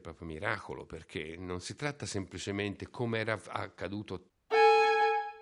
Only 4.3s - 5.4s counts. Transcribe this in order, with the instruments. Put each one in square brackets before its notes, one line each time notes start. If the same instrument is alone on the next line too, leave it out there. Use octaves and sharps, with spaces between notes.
[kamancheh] A4 G#5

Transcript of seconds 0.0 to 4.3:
proprio miracolo perché non si tratta semplicemente come era accaduto